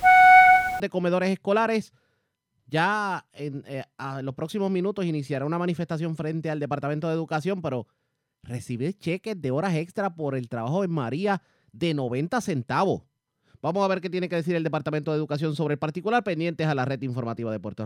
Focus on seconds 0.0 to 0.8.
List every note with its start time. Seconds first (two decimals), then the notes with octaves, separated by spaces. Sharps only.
0.03 F#5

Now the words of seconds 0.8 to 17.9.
de Comedores Escolares. Ya en eh, a los próximos minutos iniciará una manifestación frente al Departamento de Educación, pero recibir cheques de horas extra por el trabajo en María de 90 centavos. Vamos a ver qué tiene que decir el Departamento de Educación sobre el particular, pendientes a la red informativa de Puerto